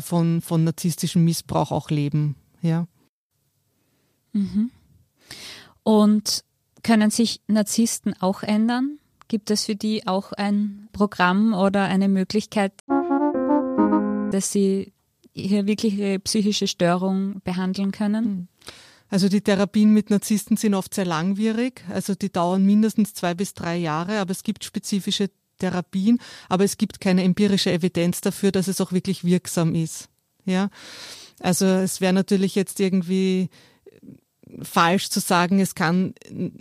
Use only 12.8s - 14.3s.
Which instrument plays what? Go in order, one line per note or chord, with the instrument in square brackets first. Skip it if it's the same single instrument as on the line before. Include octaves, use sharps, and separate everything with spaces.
[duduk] C#4 [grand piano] F4
[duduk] C#4
D4
[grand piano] C4
[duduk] D4
[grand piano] G#3 [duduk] D#4
[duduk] D#4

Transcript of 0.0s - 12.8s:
von, von narzisstischem Missbrauch auch leben. Ja. Mhm. Und können sich Narzissten auch ändern? Gibt es für die auch ein Programm oder eine Möglichkeit,